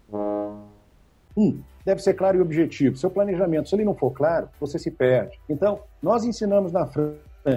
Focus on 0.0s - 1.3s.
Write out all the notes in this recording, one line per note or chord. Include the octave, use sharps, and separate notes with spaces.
G#2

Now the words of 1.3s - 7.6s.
Um, deve ser claro e objetivo. Seu planejamento, se ele não for claro, você se perde. Então, nós ensinamos na França